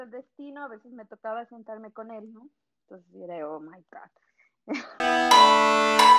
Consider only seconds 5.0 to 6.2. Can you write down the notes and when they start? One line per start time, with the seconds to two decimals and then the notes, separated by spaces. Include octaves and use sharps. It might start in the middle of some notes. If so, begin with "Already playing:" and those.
Already playing: B3 E4 G5
5.31 A3 D4 B5
5.99 B5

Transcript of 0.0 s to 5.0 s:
el destino, a veces me tocaba sentarme con él, ¿no? Entonces era, oh my God.